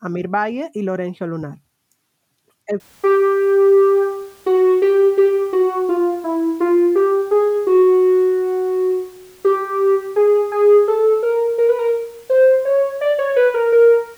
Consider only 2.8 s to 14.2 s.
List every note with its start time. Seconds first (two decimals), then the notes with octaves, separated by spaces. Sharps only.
3.04 G4
4.46 F#4
4.82 G4
5.18 G4
5.53 F#4
5.89 F4
6.24 E4
6.60 F4
6.95 G4
7.31 G#4
7.67 F#4
9.45 G4
10.16 G#4
10.52 G#4
10.88 A4
11.23 A#4
11.58 A#4
11.69 B4
11.79 A#4
12.30 C5
12.65 C#5
13.01 D5
13.18 C#5
13.36 B4
13.54 A#4
13.72 A#4